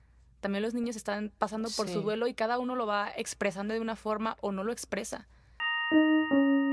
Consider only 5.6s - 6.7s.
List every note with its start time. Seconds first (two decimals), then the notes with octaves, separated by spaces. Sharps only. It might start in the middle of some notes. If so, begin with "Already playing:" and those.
Already playing: A#5 D#6 A#6 F7
5.92 D#4
6.31 C#4